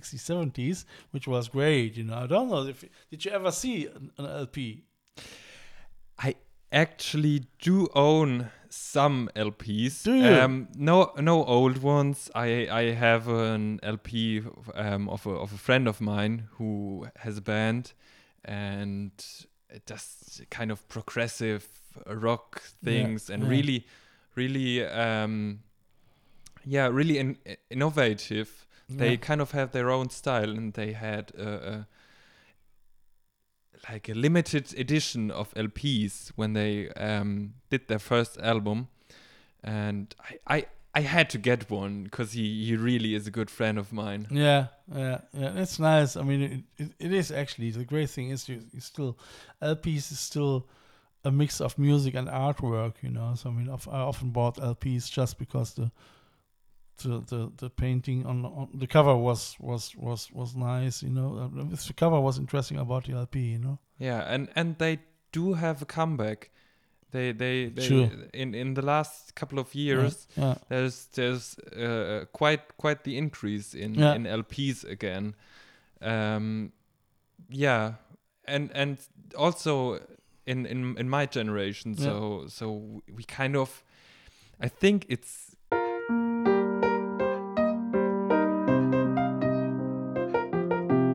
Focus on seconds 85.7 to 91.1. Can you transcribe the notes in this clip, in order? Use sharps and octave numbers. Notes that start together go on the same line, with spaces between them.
F4 A#4
A#3
G3 G4
G4 A#4
G4 C5
A#3 D#5
G3 C5
D#4 A#4
C3 C5
C5
G3
F5
C3 D#5
C4
F4 C5
A#4
F3 G4
A#4
C3 G4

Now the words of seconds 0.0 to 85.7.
60s, 70s, which was great. You know, I don't know if did you ever see an, an LP? I actually do own some LPs. Do you? Um, no, no old ones. I I have an LP um, of a of a friend of mine who has a band, and it does kind of progressive rock things and yeah. really, really, um, yeah, really in, innovative. They kind of have their own style, and they had like a limited edition of LPs when they um, did their first album, and I I, I had to get one because he, he really is a good friend of mine. Yeah, yeah, yeah. It's nice. I mean, it, it, it is actually the great thing is you, you still LPs is still a mix of music and artwork. You know, so I mean, of- I often bought LPs just because the the the, the painting on, on the cover was was was was nice. You know, Uh, the cover was interesting about the LP. You know. Yeah, and and they do have a comeback. They they, they Sure. in in the last couple of years. Yeah. There's there's uh, quite quite the increase in Yeah. in LPs again. Um, yeah, and and also in in in my generation. Yeah. So so we kind of, I think it's